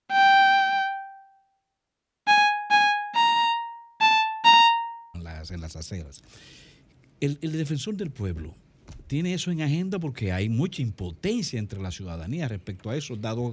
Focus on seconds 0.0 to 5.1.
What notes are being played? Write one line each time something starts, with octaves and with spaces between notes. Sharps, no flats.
G5
G#5
G#5
A#5
A5
A#5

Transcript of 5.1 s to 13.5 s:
en las, en las aceras. El, el defensor del pueblo tiene eso en agenda porque hay mucha impotencia entre la ciudadanía respecto a eso, dado